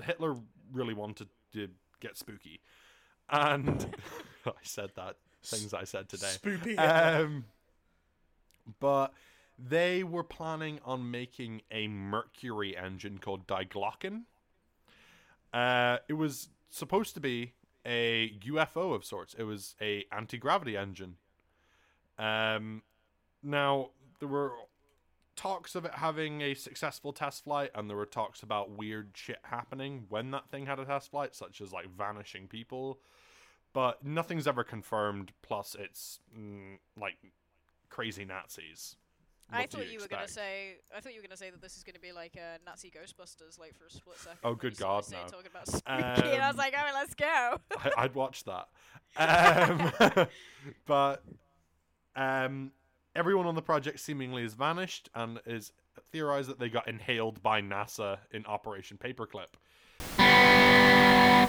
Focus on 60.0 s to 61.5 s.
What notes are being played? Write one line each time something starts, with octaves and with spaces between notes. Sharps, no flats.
G3 B3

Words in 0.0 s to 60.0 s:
Hitler really wanted to get spooky, and I said that things I said today. Spoopy. Um, but they were planning on making a Mercury engine called Diglocken. Uh, it was supposed to be a UFO of sorts. It was a anti gravity engine. Um, now there were talks of it having a successful test flight, and there were talks about weird shit happening when that thing had a test flight, such as like vanishing people. But nothing's ever confirmed. Plus, it's mm, like crazy Nazis. I What do thought you, were gonna say. I thought you were gonna say that this is gonna be like a Nazi Ghostbusters, like for a split second. Oh, good God, no. Talking about spooky, and I was Um, like, oh, let's go. I, I'd watch that. Um, but um, everyone on the project seemingly has vanished and is theorized that they got inhaled by NASA in Operation Paperclip.